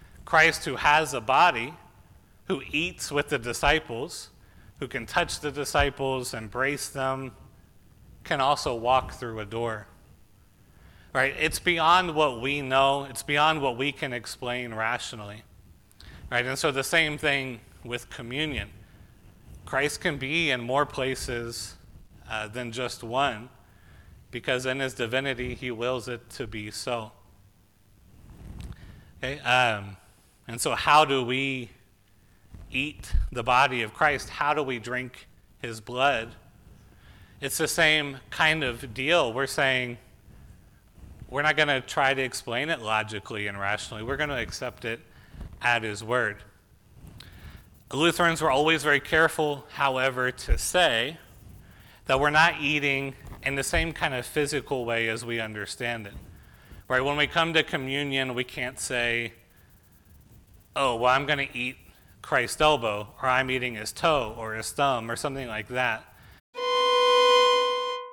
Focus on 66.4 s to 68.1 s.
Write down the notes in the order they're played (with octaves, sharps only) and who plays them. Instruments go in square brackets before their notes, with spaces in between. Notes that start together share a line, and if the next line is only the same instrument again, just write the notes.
[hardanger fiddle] B4 C6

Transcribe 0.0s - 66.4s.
Christ, who has a body, who eats with the disciples, who can touch the disciples, embrace them, can also walk through a door. Right? It's beyond what we know, it's beyond what we can explain rationally. Right? And so the same thing with communion. Christ can be in more places uh, than just one because in his divinity he wills it to be so. Okay? Um, and so, how do we eat the body of Christ? How do we drink his blood? It's the same kind of deal. We're saying, we're not going to try to explain it logically and rationally. We're going to accept it at His word. Lutherans were always very careful, however, to say that we're not eating in the same kind of physical way as we understand it. Right? When we come to communion, we can't say, oh, well, I'm going to eat Christ's elbow, or I'm eating his toe or his thumb, or something like that.